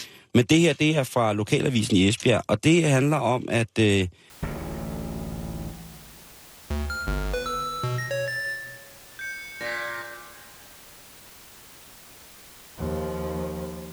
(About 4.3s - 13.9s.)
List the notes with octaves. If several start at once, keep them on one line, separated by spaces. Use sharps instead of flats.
D1 A1 D2 A#2
D2
F6
G1
B4
E6
B2
A#6
C#5
A6
G6 C#7
A#2 A#6 B6
D#2 F3